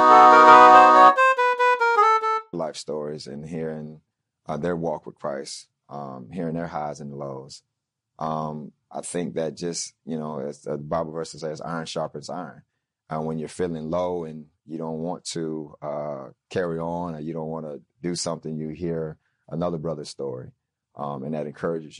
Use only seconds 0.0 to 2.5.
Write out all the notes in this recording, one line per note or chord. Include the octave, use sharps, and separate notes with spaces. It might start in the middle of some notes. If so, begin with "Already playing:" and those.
Already playing: B3 D#4 F#4
A4
A#4
A#4
B4
C5
C#5
C5
B4
B4
A#4
G#4
A4
A4